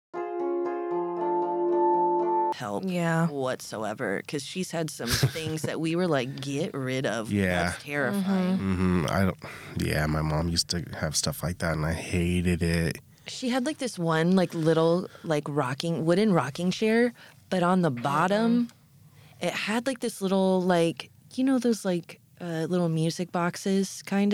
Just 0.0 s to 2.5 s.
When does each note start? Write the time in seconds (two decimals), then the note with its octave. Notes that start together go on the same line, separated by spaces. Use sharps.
0.14 F4 G#4 C5
0.40 C#4
0.65 F4 G#4 C5
0.91 F3
1.17 A3 D4
1.42 F3
1.68 A3 D4
1.93 F3
2.19 A3 D4